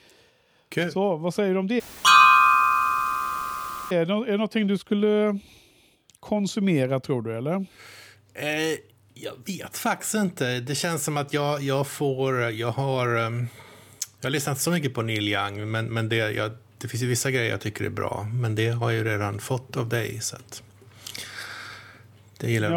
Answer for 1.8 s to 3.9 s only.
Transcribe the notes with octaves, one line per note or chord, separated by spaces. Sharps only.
C6 D6 D#6 F6 G6 D#7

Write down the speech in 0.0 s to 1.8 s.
Kul. Så vad säger du om det?